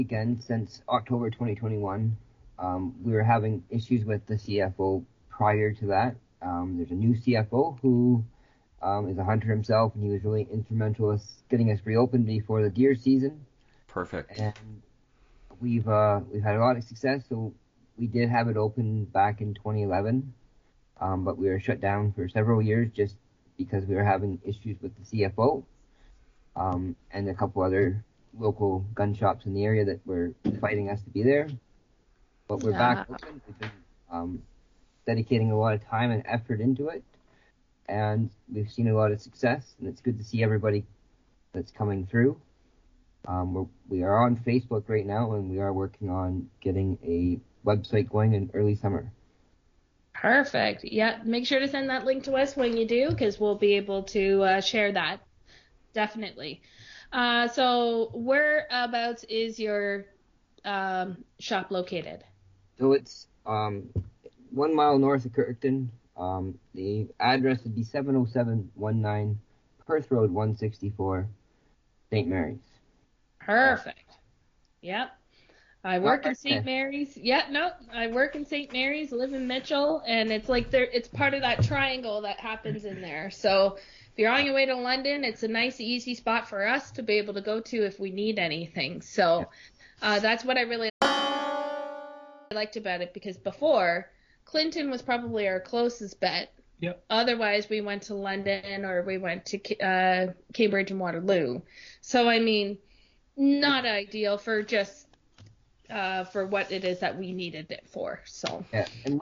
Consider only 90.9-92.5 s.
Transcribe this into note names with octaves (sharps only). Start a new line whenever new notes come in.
C#4 D4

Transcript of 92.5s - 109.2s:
liked about it because before Clinton was probably our closest bet. Yep. Otherwise, we went to London or we went to uh, Cambridge and Waterloo. So I mean, not ideal for just uh, for what it is that we needed it for. So Yeah, and